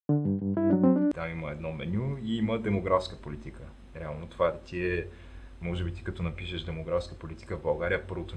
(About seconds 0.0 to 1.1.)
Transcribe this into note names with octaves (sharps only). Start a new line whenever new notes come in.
D3
G2
G2
G2 E4
F#3 D4
C4
D4